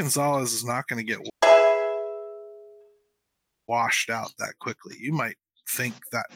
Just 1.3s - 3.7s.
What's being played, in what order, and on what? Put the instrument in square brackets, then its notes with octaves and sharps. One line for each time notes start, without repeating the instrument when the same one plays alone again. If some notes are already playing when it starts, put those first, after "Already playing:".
[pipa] G#4 B4 E5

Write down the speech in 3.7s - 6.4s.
washed out that quickly. You might think that